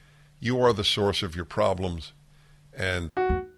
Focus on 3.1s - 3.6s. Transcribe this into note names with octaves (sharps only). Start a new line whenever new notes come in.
F#4
E2